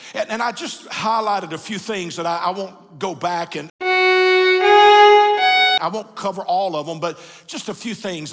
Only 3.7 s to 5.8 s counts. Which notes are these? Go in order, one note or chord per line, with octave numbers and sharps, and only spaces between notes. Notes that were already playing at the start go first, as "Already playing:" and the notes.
F#4
G#4
F#5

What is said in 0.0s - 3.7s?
And, and I just highlighted a few things that I, I, won't go back and